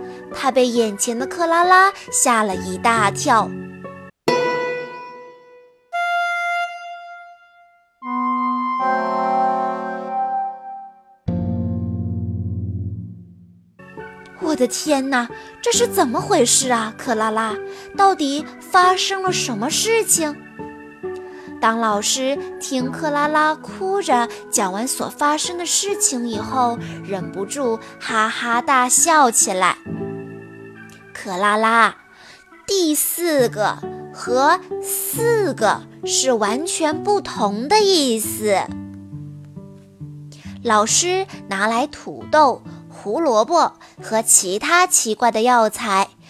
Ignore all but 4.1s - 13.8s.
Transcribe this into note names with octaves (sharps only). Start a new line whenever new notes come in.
B4
F5
B3 C6
F#3 A3 C4 G5
F#2 A2 F3 A#3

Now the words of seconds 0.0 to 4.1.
他被眼前的克拉拉吓了一大跳。